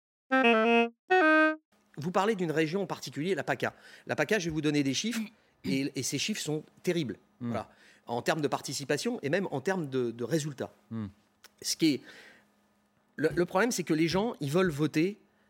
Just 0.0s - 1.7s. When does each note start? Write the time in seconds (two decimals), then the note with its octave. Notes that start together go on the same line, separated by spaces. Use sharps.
0.32 C4
0.44 A#3
0.53 A3
0.65 A#3
1.11 F#4
1.22 D#4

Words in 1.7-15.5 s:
vous parlez d'une région en particulier, la PACA. La PACA, je vais vous donner des chiffres, et, et ces chiffres sont terribles. Hmm. Voilà. En termes de participation et même en termes de, de résultats. Mm. Ce qui est. Le, le problème, c'est que les gens, ils veulent voter